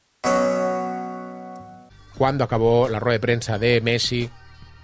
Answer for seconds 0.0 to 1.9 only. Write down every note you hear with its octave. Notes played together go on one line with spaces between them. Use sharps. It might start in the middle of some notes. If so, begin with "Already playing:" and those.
B2 F#3 C#4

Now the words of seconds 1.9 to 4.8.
cuando acabó la rueda de prensa de Messi,